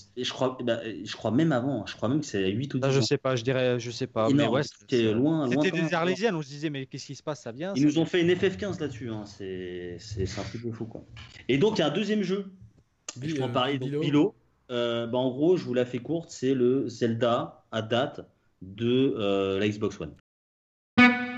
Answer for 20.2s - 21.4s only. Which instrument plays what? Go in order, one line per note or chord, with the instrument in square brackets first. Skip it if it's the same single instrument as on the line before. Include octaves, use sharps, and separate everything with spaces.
[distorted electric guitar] B3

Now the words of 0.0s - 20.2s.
Et je crois, bah, je crois même avant, je crois même que c'est 8 ou 10 ah, Je sais pas, je dirais, je sais pas. mais ouais, c'était loin. C'était des Arlésiennes, on se disait, mais qu'est-ce qui se passe, ça vient. Ils nous ont fait une FF15 là-dessus, hein. c'est un truc de fou. Quoi. Et donc, il y a un deuxième jeu, je peux en parler, donc Bilo. Euh, bah, en gros, je vous la fais courte, c'est le Zelda à date de euh, la Xbox One.